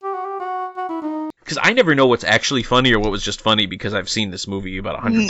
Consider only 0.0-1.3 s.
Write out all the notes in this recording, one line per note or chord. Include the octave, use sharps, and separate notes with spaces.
G4
F#4
G4
F#4
F#4
E4
D#4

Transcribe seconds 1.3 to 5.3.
because I never know what's actually funny or what was just funny because I've seen this movie about a hundred mm.